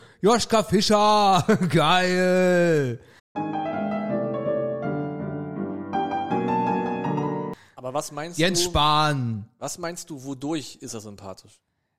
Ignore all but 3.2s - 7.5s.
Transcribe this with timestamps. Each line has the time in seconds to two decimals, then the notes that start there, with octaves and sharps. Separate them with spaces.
3.35 G#2 D#3 G#3 G#5
3.53 G5
3.65 E5
3.73 G#2 D#3 G#3 F5
3.91 E5
4.09 C3 E3 A3 D5
4.34 C#5
4.45 C3 E3 A3 D5
4.82 F#2 D3 G3 F5
5.19 F#2 D3 G3
5.56 G2 E3 G3
5.93 G2 E3 G3 G5
6.11 G5
6.30 B2 F#3 A#3 C#4 G#5
6.48 A5
6.66 B2 F#3 A#3 C#4 G#5
6.86 G#5
7.04 D3 F#3 A#3 A#5
7.17 A#5
7.22 B5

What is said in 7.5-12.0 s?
Aber was meinst Jens du? Spahn. Was meinst du, wodurch ist er sympathisch?